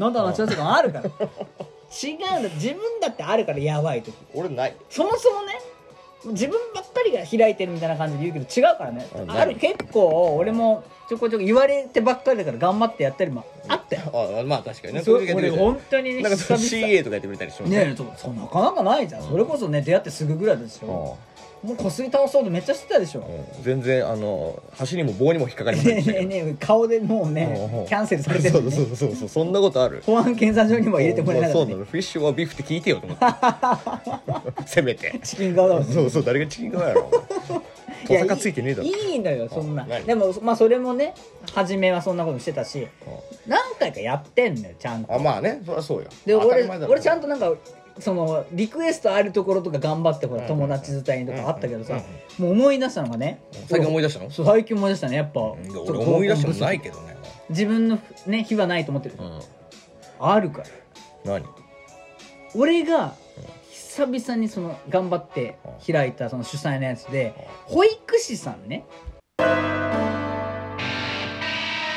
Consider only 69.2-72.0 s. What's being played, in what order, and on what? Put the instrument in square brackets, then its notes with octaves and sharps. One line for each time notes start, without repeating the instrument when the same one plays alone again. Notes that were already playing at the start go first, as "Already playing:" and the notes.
[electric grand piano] G1 E5 F#6 [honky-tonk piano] D#4 C5
[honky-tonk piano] A3 D4
[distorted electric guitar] B2 G3
D#4 E4